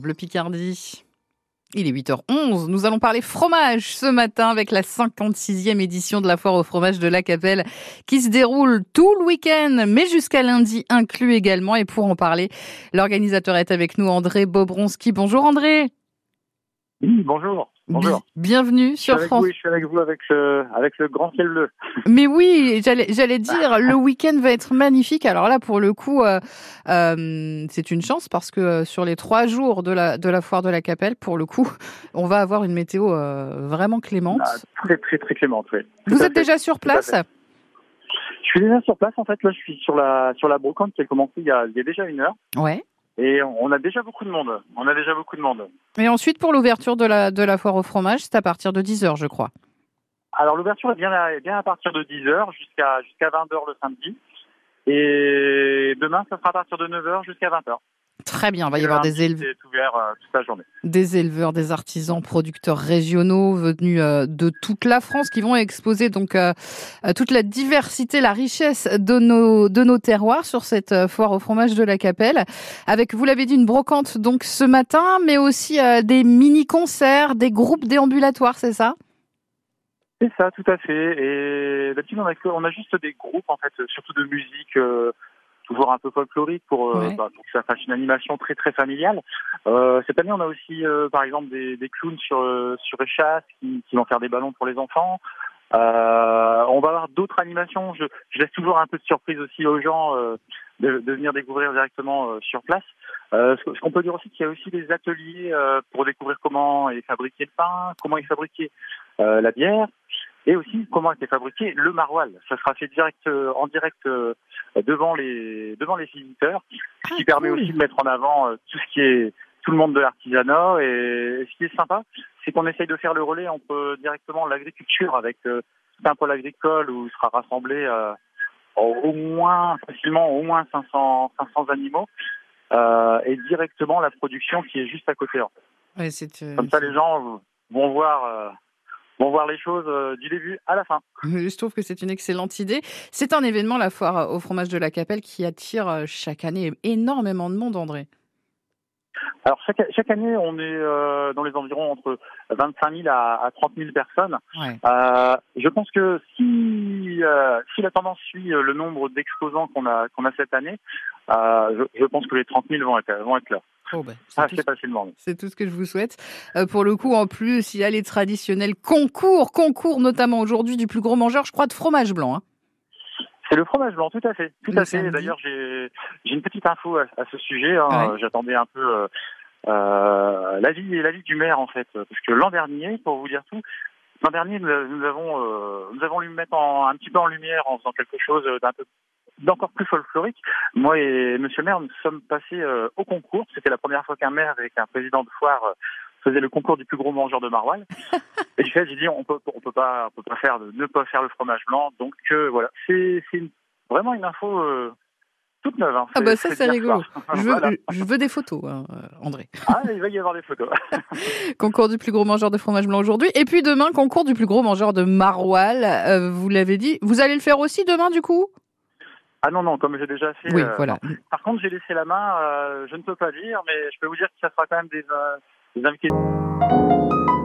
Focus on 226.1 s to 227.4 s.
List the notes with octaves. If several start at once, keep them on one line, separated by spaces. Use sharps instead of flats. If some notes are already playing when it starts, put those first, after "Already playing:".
Already playing: F2 D#3 G#3
F5
D#2 D3 F3 G#3 B3 F#5
F5
D#6
B5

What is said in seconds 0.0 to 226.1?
Bleu Picardie. Il est 8h11. Nous allons parler fromage ce matin avec la 56e édition de la foire au fromage de la Capelle qui se déroule tout le week-end, mais jusqu'à lundi inclus également. Et pour en parler, l'organisateur est avec nous, André Bobronski. Bonjour André. Bonjour. Bonjour. Bienvenue sur France. je suis avec vous avec le, avec le grand ciel bleu. Mais oui, j'allais, j'allais dire, le week-end va être magnifique. Alors là, pour le coup, euh, euh, c'est une chance parce que euh, sur les trois jours de la, de la foire de la Capelle, pour le coup, on va avoir une météo vraiment clémente. Ah, très, très, très clémente, oui. vous êtes déjà sur place Je suis déjà sur place. En fait, là, je suis sur la, sur la brocante qui a commencé il y a, il y a déjà une heure. Ouais. Et on a déjà beaucoup de monde. On a déjà beaucoup de monde. Et ensuite, pour l'ouverture de la, de la foire au fromage, c'est à partir de 10h, je crois. Alors, l'ouverture est bien à, bien à partir de 10h jusqu'à jusqu'à 20h le samedi. Et demain, ça sera à partir de 9h jusqu'à 20h. Très bien, il va y avoir des éleveurs. Euh, toute la journée. Des éleveurs, des artisans, producteurs régionaux venus euh, de toute la France qui vont exposer donc euh, toute la diversité, la richesse de nos de nos terroirs sur cette foire au fromage de la Capelle. Avec, vous l'avez dit, une brocante donc ce matin, mais aussi des mini concerts, des groupes déambulatoires, c'est ça? C'est ça, tout à fait. Et d'habitude on a on a juste des groupes en fait, surtout de musique toujours un peu folklorique pour, euh, bah, pour que ça fasse une animation très très familiale. Euh, cette année, on a aussi, euh, par exemple, des, des clowns sur sur chasse qui, qui vont faire des ballons pour les enfants. Euh, on va avoir d'autres animations. Je, je, laisse toujours un peu de surprise aussi aux gens euh, de, de, venir découvrir directement euh, sur place. ce qu'on peut dire aussi, qu'il y a aussi des ateliers pour découvrir comment est fabriqué le pain, comment est fabriquée la bière, et aussi comment a été fabriqué le maroilles. Ça sera fait direct en direct devant les devant les visiteurs, ce qui ah, permet aussi de mettre en avant euh, tout ce qui est tout le monde de l'artisanat. Et, ce qui est sympa, c'est qu'on essaye de faire le relais entre directement l'agriculture avec euh, un pôle agricole où sera rassemblé euh, au moins facilement au moins 500 500 animaux euh, et directement la production qui est juste à côté. En fait. Comme ça, les gens vont voir vont voir les choses euh, du début à la fin. Je trouve que c'est une excellente idée. C'est un événement, la foire au fromage de la Capelle, qui attire euh, chaque année énormément de monde, André. Alors chaque, chaque année, on est euh, dans les environs entre 25 000 à, à 30 000 personnes. Euh, je pense que si euh, si la tendance suit le nombre d'exposants qu'on a qu'on a cette année, je, je, pense que les 30 000 vont être vont être là. Oh ben, c'est facilement. C'est tout ce que je vous souhaite. Euh, pour le coup, en plus, il y a les traditionnels concours, concours notamment aujourd'hui du plus gros mangeur, je crois, de fromage blanc. Hein. C'est le fromage blanc, tout à fait. Tout à fait. D'ailleurs, j'ai une petite info à, ce sujet. Hein. J'attendais un peu euh, euh, l'avis l'avis du maire en fait, parce que l'an dernier, pour vous dire tout, l'an dernier nous, avons euh, nous avons lui mettre en, un petit peu en lumière en faisant quelque chose d'un peu d'encore plus folklorique. Moi et Monsieur le maire, nous sommes passés euh, au concours. C'était la première fois qu'un maire avec un président de foire euh, faisait le concours du plus gros mangeur de maroilles. et du fait, j'ai dit on peut on peut pas on peut pas faire ne pas faire le fromage blanc. Donc euh, voilà, c'est c'est vraiment une info toute neuve. Hein. Ah bah ça c'est rigolo. Je veux, je veux, des photos, hein, André. Ah il va y avoir des photos. concours du plus gros mangeur de fromage blanc aujourd'hui. Et puis demain, concours du plus gros mangeur de maroilles. vous l'avez dit. Vous allez le faire aussi demain du coup? Ah non, non, comme j'ai déjà fait. Oui, euh, voilà. Par contre, j'ai laissé la main, euh, je ne peux pas dire, mais je peux vous dire que ça sera quand même des, euh, des invités